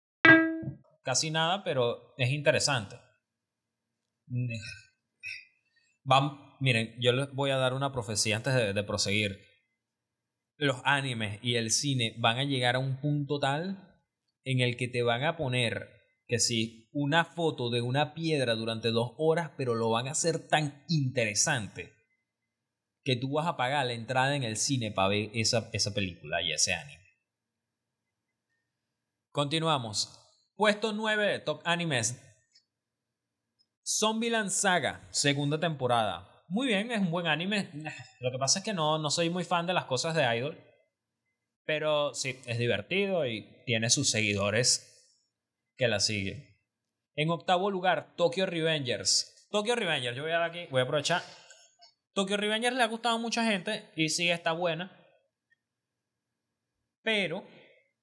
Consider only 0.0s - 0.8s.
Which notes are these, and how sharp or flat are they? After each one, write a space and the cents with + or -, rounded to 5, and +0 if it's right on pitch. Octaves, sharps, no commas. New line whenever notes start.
E4 -30